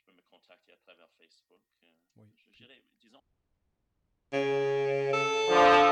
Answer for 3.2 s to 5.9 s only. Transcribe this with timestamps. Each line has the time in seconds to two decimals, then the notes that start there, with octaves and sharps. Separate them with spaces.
4.33 C#3
5.13 A4
5.49 D3 F3